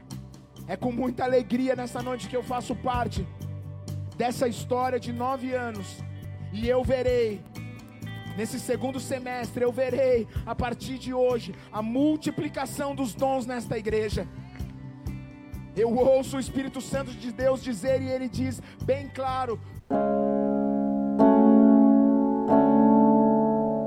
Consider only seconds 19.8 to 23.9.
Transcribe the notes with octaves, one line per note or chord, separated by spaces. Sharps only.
C#3 G#3 C#4
A3 C#4 F#4
D3 A3 C#4